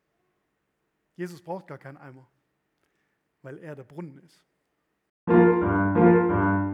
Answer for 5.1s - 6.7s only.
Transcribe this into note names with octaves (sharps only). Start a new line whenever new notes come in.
F3 A#3 F4
G2
F3 A#3 F4
G2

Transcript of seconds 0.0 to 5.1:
Jesus braucht gar keinen Eimer, weil er der Brunnen ist.